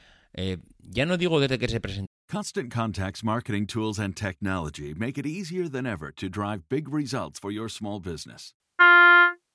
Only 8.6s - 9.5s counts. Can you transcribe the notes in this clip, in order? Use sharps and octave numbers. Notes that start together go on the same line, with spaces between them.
F4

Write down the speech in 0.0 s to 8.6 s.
Eh, ya no digo desde que se presentaron. Constant Contact's marketing tools and technology make it easier than ever to drive big results for your small business.